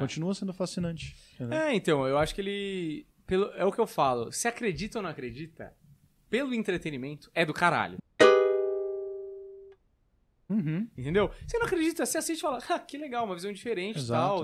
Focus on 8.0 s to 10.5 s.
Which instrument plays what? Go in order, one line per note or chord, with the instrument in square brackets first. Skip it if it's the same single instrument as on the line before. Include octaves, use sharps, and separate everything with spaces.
[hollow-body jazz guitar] G4 G#4 B4 D#5